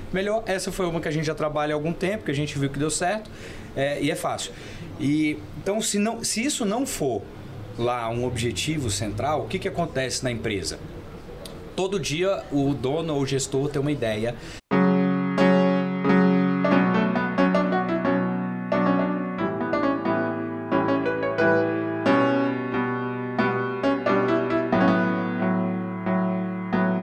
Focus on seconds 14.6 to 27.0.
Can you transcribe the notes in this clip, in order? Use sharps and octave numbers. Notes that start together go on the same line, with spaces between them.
C#3 F#3
C#3 F#3 C#4
C#3 F#3
D4
B2 F#3 C#4
A3
B3
B2 F#3 C#4
D4
F#4
E4
B2 F#3 C#4
B2 F#3 D4
C#4
D4
A2 E3 G3 E4
B3
D4
C#4
A2 E3 G3 B3
A2 E3 G3 C#4
C#4
B4
C#5
A2 E3 G3 B4
B2 G3 C#4
B2 G3
B2 G3 B3
C#4
B2 G3 D4
E4
E4
A2 F#3 B3
C#4
B3
A2 F#3
A2 F#3
A2 F#3 B3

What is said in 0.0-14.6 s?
melhor. Essa foi uma que a gente já trabalha há algum tempo, que a gente viu que deu certo é, e é fácil. E, então, se, não, se isso não for lá um objetivo central, o que, que acontece na empresa? Todo dia o dono ou o gestor tem uma ideia,